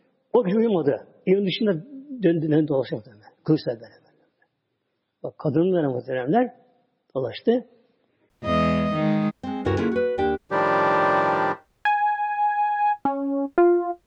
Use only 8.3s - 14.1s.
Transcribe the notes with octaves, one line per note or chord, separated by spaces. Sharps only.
E2 G#3 D#5
D#3 G#3
G#3 C4
D2 G2 C#3 E4 F#4 A#4
D3 A#3 C#4 E4 F4 G#4
F#4 B4
D#2 A#3 D4 G4 G5
A2 D#3 F3 G3 D4 G4
G#5
C#4
F4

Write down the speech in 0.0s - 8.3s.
O bir uyumadı. Evin dışında döndü, döndü dolaşıyor muhtemelen. Kılıçla böyle. Bak kadınlar muhteremler dolaştı.